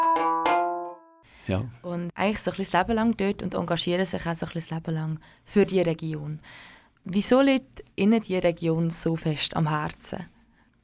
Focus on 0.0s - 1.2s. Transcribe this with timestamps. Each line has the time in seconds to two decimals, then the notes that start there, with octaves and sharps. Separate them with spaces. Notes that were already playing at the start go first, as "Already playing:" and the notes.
Already playing: E4
0.16 E3
0.46 F3